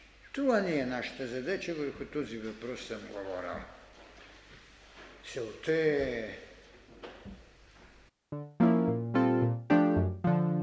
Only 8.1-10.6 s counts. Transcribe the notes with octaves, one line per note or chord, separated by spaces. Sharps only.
D3
F3 A#3 C#4 E4
A#2
G3 C4 F4 A4
A#2
F3 A3 D4 G4
F#2
D3 F3